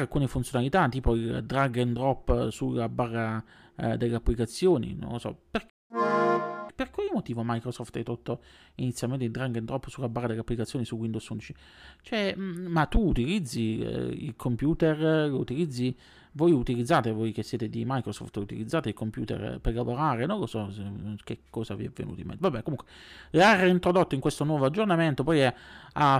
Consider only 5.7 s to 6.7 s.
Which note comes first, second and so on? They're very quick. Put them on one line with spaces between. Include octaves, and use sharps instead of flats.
A#3 F4 G#3 D#3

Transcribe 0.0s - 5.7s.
alcune funzionalità tipo il drag and drop sulla barra eh, delle applicazioni non lo so. Per,